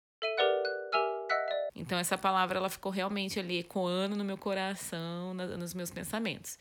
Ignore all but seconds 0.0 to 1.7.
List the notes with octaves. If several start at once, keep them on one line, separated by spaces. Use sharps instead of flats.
A4 E5 D#7
G4 A#4 B4 D5 F#5 F#6
F#6
G4 A#4 E5 G#5 E6 F6
D#5 E5 F#5 E6 F#6 B6
D5 E5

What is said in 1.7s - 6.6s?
Então essa palavra ela ficou realmente ali ecoando no meu coração, nos meus pensamentos.